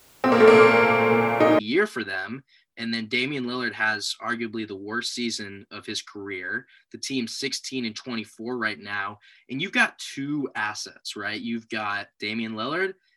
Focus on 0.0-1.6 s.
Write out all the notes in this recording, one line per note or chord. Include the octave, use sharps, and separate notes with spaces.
A#2 C4
A#3
A3
A#3
A#2
A#2
A#2
A#2 D#4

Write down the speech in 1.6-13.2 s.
year for them. And then Damian Lillard has arguably the worst season of his career. The team's 16 and 24 right now. And you've got two assets, right? You've got Damian Lillard